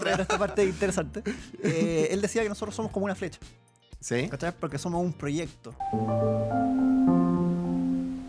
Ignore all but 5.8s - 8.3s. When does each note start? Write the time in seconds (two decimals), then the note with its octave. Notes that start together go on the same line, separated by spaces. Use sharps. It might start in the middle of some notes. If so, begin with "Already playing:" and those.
Already playing: G5
5.93 A2
6.08 D5
6.21 A3
6.51 C4 F5
6.79 C4
7.07 F3
7.37 F3
7.64 C4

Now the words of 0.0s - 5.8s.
pero esta parte es interesante. Eh, él decía que nosotros somos como una flecha. Sí. ¿Cachai? Porque somos un proyecto.